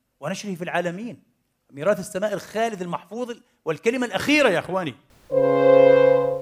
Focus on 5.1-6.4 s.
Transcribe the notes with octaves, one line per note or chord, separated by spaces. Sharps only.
C#3 B4 C5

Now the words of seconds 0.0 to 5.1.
ونشره في العالمين. ميراث السماء الخالد المحفوظ والكلمة الأخيرة يا إخواني